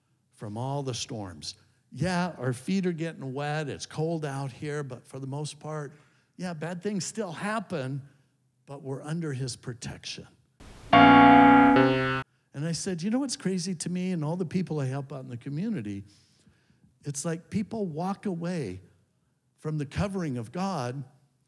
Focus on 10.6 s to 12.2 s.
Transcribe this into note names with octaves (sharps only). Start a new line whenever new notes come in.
A#1 B3 C#4 F5 C#6
C3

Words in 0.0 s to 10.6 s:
from all the storms. Yeah, our feet are getting wet, it's cold out here, but for the most part, yeah, bad things still happen, but we're under His protection.